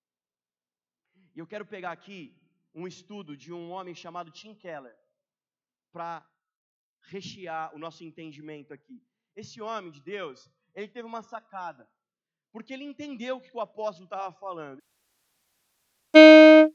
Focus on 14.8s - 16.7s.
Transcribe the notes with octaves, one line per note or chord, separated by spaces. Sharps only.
D#4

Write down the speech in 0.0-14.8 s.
E eu quero pegar aqui um estudo de um homem chamado Tim Keller para rechear o nosso entendimento aqui. Esse homem de Deus, ele teve uma sacada, porque ele entendeu o que o apóstolo estava falando.